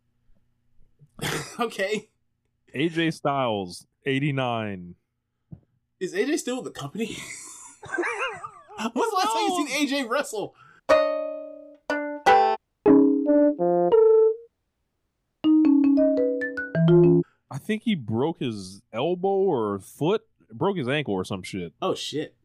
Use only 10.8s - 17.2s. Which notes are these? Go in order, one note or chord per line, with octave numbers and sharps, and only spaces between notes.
D4 C#5 D#5
D4
A3 G4 A4 B4
C#4 D#4 G#4
D4
F3
A4 A#4
D#4
C#4
C#4
D#5
B4
A6
F#6
E3
F4
C#4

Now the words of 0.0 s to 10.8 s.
okay. AJ Styles eighty nine. Is AJ still with the company? When's the last time you seen AJ wrestle?